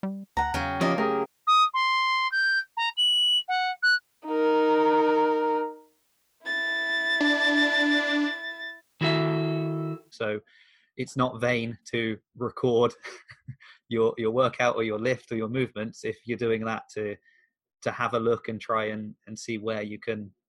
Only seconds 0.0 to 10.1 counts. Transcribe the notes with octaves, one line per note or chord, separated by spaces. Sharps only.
G3
D2 F#5 A#5
E2 C#3 F#3 G5
F3 A#3 C#4 G4 D5 D#5
A3 G4 G#4 A#4
D#6
C6
G6
A#5
F#7
F#5
F#6
D#4 A#4
E4 A6
D4
D#3 E4 F#4 A4 E5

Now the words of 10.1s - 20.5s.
So it's not vain to record your your workout or your lift or your movements if you're doing that to to have a look and try and and see where you can